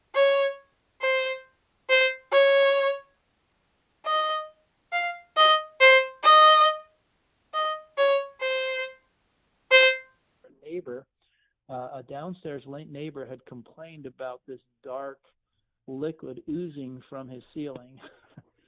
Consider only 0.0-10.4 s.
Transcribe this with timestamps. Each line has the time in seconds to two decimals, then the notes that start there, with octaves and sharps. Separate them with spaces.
0.15 C#5
1.01 C5
1.89 C5
2.33 C#5
4.06 D#5
4.93 F5
5.37 D#5
5.80 C5
6.24 D#5
7.54 D#5
7.98 C#5
8.41 C5
9.71 C5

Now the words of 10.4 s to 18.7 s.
a neighbor, uh, a downstairs neighbor, had complained about this dark liquid oozing from his ceiling.